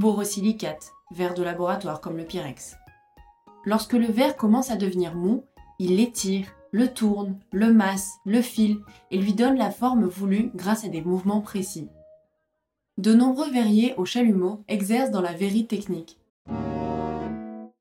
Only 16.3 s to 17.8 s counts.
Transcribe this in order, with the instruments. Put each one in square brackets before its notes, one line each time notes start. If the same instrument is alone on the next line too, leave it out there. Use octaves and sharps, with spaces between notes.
[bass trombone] D#2 [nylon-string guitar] A2 C#3 [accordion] F#3 A#3
[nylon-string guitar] A3 B3 E4